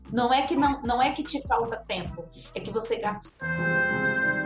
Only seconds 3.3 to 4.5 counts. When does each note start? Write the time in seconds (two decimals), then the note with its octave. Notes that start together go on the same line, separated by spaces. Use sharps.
3.41 E2 C5
3.58 C3 F3 G#3 C4
3.74 E2
3.90 C3 F3 G#3 C4
4.06 C3
4.22 D#3 G3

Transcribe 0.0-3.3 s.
Não é que não, não é que te falta tempo, é que você gasta o